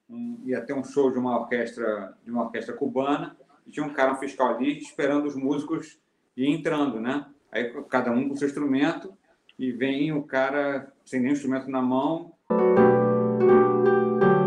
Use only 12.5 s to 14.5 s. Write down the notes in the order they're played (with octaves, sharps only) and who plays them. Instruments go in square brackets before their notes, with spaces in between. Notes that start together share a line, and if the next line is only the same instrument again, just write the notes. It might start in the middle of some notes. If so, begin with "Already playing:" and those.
Already playing: [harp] F#3 A3 C4 E4 A4 B4 D5
F#4
B2 A3 D4 G4
F#4
B2 A3 D4 G4
G4
D3 F#3 A3 G4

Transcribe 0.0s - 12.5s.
Um, ia ter um show de uma orquestra de uma orquestra cubana e tinha um cara, um fiscal ali, esperando os músicos ir entrando, né? Aí cada um com seu instrumento e vem o cara sem nenhum instrumento na mão